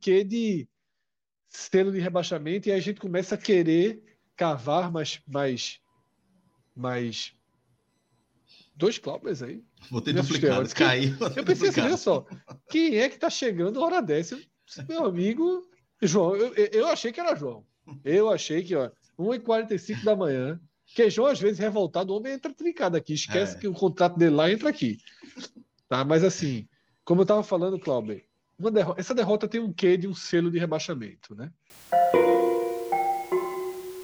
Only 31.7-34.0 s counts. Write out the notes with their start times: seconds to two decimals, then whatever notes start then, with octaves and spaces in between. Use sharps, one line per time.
31.92 C5 F5
32.14 F4 F#4 A#4 B4
32.92 G5
33.32 F#4